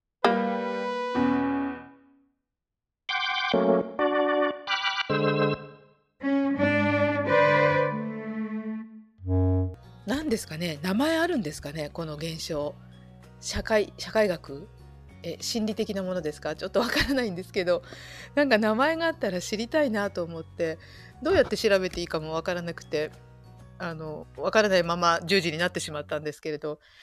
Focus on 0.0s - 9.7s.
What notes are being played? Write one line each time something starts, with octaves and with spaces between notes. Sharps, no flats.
G3 A#3 B4
E2 B2 C#4
F#5 G5 C6 D6 G6
F#3 A3 A#3 C#4
D4 F#4 D5
G5 B5 D6 F6 F#6
D3 G#3 C5 E6
C#4
G#2 D4
D3 B4 C5 D5
A3
F#2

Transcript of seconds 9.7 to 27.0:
何ですかね。名前あるんですかね。この現象。社会社会学？え心理的なものですか？ちょっとわからないんですけど。なんか名前があったら知りたいなと思って。どうやって調べていいかもわからなくて。あのわからないまま10時になってしまったんですけれど。